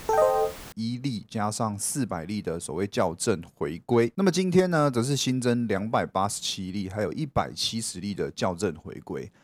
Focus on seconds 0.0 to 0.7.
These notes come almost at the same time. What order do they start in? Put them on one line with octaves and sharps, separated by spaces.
A4 G5 D#5 C5